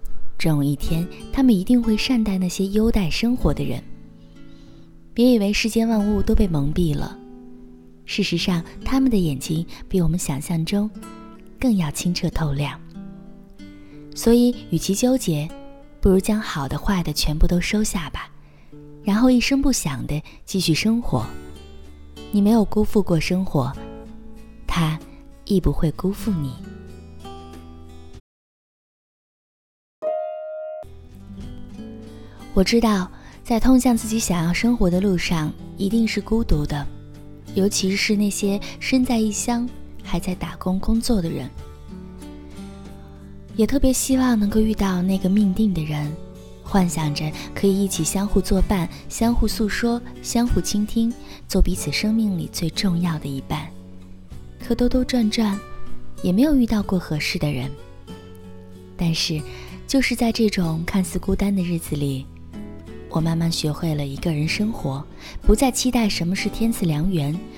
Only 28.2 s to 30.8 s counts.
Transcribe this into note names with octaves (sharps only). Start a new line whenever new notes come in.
D#5 F5